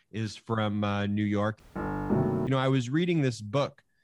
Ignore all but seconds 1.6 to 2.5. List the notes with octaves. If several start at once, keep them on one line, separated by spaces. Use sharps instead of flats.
G1
G2 C3 D#3 F#3 A3 A#3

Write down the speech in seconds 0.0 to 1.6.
is from uh, New York.